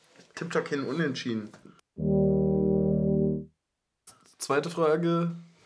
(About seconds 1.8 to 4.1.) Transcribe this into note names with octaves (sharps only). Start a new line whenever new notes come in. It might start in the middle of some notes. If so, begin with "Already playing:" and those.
D#2 G3